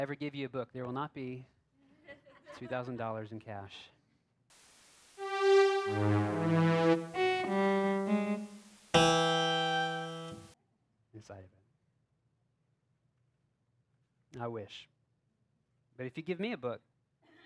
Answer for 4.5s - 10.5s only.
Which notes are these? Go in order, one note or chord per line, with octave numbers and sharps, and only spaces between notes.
G4
G#2
E3
F#4
G3
G#3
E3 G5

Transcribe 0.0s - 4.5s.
I ever give you a book, there will not be $2,000 in cash